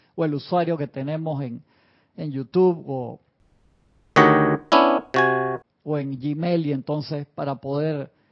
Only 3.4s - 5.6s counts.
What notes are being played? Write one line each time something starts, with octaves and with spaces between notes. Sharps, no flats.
D2 D#3 G4 C#5 D#5 F#5
B3 C#4 D4 E4
C3 F#4 G#5